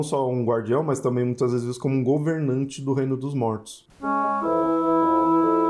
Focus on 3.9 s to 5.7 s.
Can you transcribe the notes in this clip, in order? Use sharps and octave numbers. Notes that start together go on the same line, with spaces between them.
G#3 C#4
G#3
F2 E3 E4
E3
E3
F2
E3
F2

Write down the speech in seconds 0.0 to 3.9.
só um guardião, mas também muitas vezes como um governante do reino dos mortos.